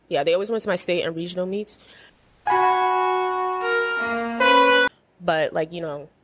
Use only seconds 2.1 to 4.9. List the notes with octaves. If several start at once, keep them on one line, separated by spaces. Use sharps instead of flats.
F#4 G#5 B5
A#4
A#3
C#4 B4 C5